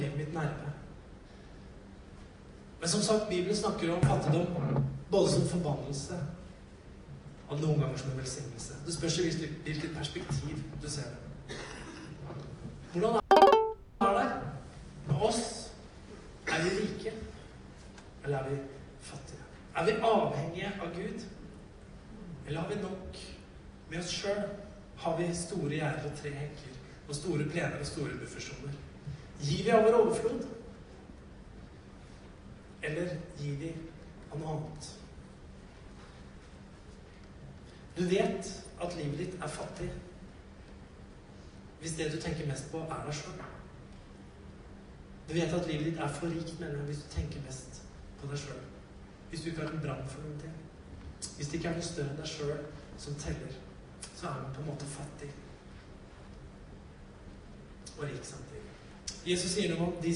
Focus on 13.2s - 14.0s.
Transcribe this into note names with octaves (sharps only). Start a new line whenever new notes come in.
G4
D#4
G4
C#5
A4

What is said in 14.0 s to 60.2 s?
er det med oss? Er vi rike, eller er vi fattige? Er vi avhengige av Gud? Eller har vi nok med oss sjøl? Har vi store gjerder og tre hekker og store plener og store buffersoner? Gir vi av vår overflod? Eller gir vi av noe annet? Du vet at livet ditt er fattig hvis det du tenker mest på, er deg sjøl. Du vet at livet ditt er for rikt, mener hvis du tenker mest på deg sjøl. Hvis du ikke har en brann for noen ting. Hvis det ikke er noe større enn deg sjøl som teller, så er man på en måte fattig. Og rik samtidig. Jesus sier noe om de